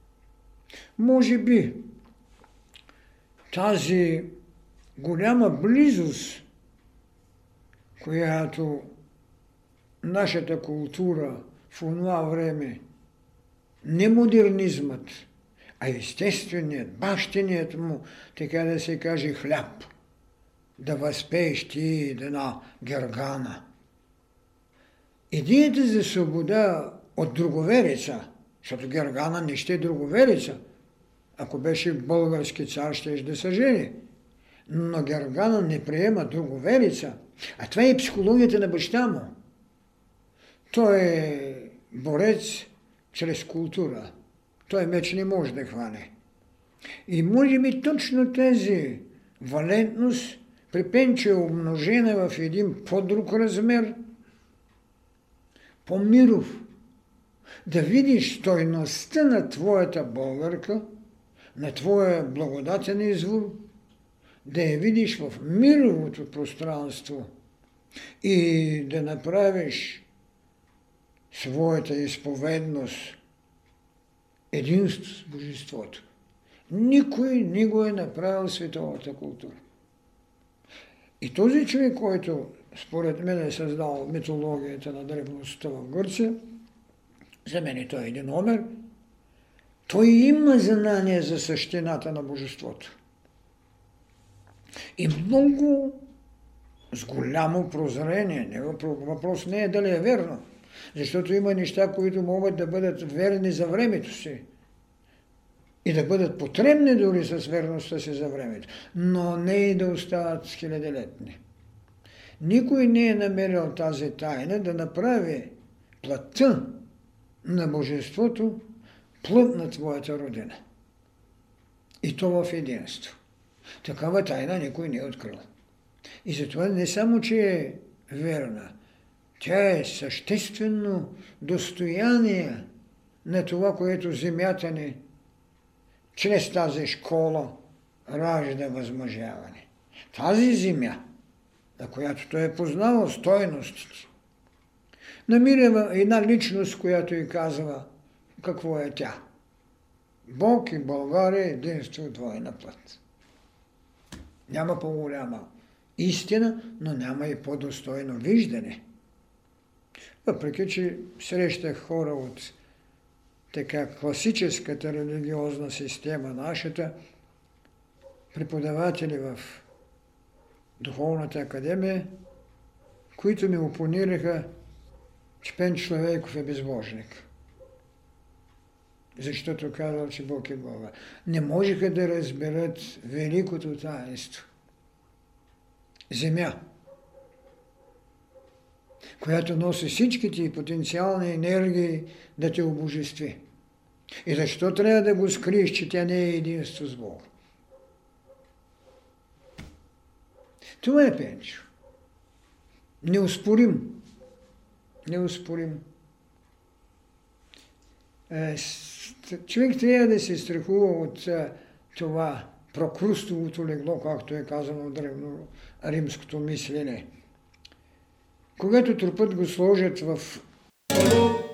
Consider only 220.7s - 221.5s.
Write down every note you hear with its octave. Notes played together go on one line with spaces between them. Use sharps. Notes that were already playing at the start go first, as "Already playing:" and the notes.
C#4
G3
B2
B3
A#3